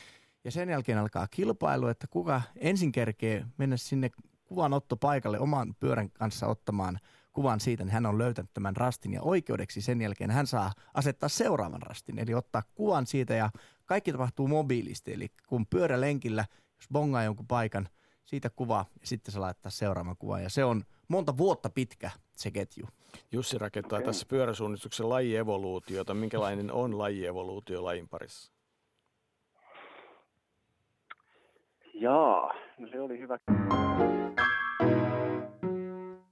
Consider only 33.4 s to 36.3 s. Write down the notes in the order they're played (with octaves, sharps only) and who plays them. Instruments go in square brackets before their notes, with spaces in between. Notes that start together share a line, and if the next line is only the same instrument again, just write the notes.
[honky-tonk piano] A1 G2
F#1 C#2 C#3 C6
F#3 A#3 D4 F4 G#4
C#6 D6 E6 G6 G#6 C7
G#2 B2 D#4 E4
F#3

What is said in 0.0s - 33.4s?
ja sen jälkeen alkaa kilpailu, että kuka ensin kerkee mennä sinne kuvanottopaikalle oman pyörän kanssa ottamaan kuvan siitä, niin hän on löytänyt tämän rastin ja oikeudeksi sen jälkeen hän saa asettaa seuraavan rastin, eli ottaa kuvan siitä ja kaikki tapahtuu mobiilisti, eli kun pyörälenkillä, jos bongaa jonkun paikan, siitä kuva ja sitten se laittaa seuraavan kuvan ja se on monta vuotta pitkä se ketju. Jussi rakentaa okay. tässä pyöräsuunnistuksen lajievoluutiota. Minkälainen on lajievoluutio lajin parissa? Jaa, no se oli hyvä